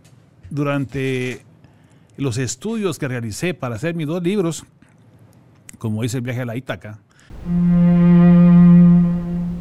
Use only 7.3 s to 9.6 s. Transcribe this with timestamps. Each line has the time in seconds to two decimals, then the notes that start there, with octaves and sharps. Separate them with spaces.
7.43 F3